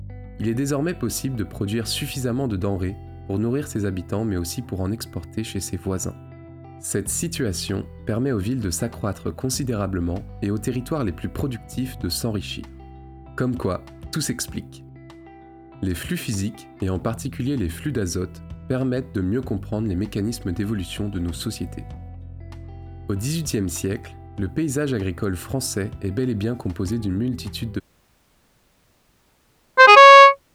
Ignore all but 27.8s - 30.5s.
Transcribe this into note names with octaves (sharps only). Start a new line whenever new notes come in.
C5
G#4
C#5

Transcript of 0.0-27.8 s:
il est désormais possible de produire suffisamment de denrées pour nourrir ses habitants mais aussi pour en exporter chez ses voisins. Cette situation permet aux villes de s'accroître considérablement et aux territoires les plus productifs de s'enrichir. Comme quoi, tout s'explique. Les flux physiques, et en particulier les flux d'azote, permettent de mieux comprendre les mécanismes d'évolution de nos sociétés. Au XVIIIe siècle, le paysage agricole français est bel et bien composé d'une multitude de